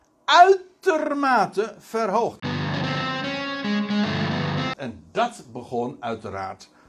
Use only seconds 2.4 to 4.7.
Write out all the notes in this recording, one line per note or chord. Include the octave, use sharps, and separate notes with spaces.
G2 D3 F3 B3
C#4
C4
C#4
G#3
G#3
G2 D3 F3 A3
B3
C4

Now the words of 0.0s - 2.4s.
uitermate verhoogd.